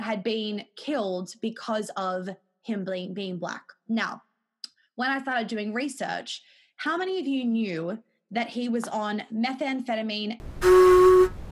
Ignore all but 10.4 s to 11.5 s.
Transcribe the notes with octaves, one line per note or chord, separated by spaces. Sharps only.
F#4